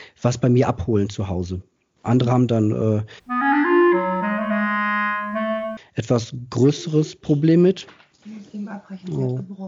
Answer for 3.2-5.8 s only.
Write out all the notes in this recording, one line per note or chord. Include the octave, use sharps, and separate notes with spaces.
B3
C#4
D4
F4
F#3
G#3
A3
G#3
A3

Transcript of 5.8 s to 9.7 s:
etwas größeres Problem mit. Oh.